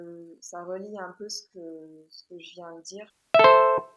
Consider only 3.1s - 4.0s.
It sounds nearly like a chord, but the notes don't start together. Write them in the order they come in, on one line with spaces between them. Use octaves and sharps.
E5 A4 C5